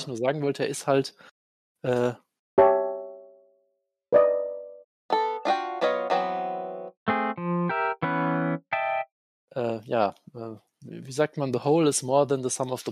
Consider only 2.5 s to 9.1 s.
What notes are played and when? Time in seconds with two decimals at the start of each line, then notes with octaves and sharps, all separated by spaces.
2.58 G4 C#5 E5 A5
4.13 B4 D5 D#5
5.10 B3 A4
5.45 D4 F4 F#4 G5
5.81 F#3 B3 F4 C#5 D#5
6.10 E3 F#3 B3 C4
7.08 A3 C4 G#4
7.37 F3
7.69 G4 A#4 E5
8.02 E3 B3 C#4 B4
8.73 D#5 E5 G5 A5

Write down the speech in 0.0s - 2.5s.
ich nur sagen wollte, er ist halt, äh,